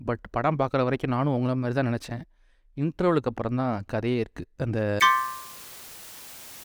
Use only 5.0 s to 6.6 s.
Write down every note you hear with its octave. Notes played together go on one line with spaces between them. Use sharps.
C6 D6 G6 A6 B6 C#7